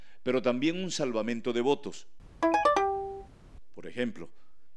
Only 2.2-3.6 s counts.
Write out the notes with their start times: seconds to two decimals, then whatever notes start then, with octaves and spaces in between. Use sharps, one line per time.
2.43 E4
2.54 G#5
2.65 D5
2.76 G4